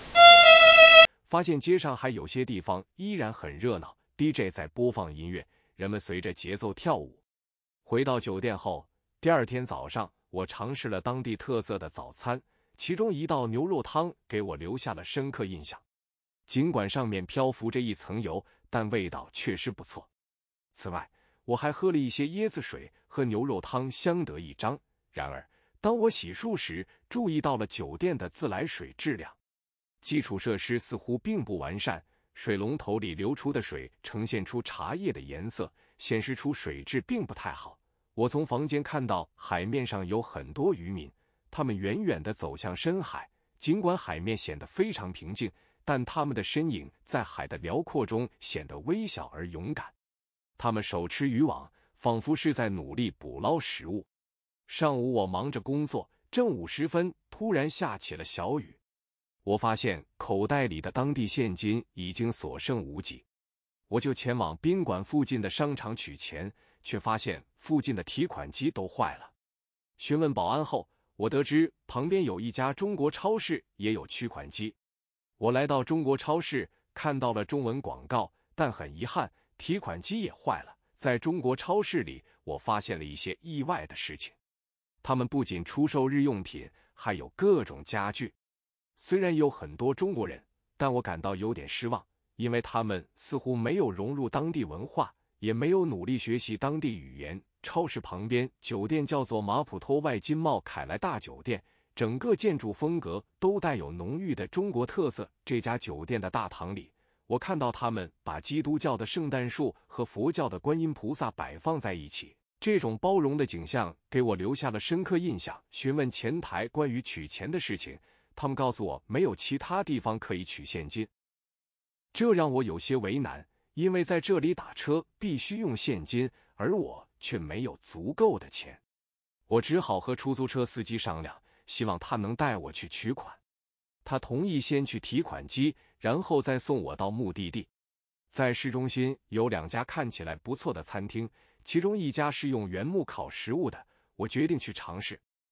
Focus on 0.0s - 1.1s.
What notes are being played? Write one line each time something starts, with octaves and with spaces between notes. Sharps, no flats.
F5
E5